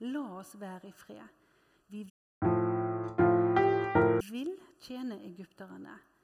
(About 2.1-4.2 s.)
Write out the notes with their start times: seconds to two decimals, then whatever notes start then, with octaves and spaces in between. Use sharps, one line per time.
2.42 A2 F3
3.18 A2 F3 F4
3.56 G4
3.95 A2 F3 A#4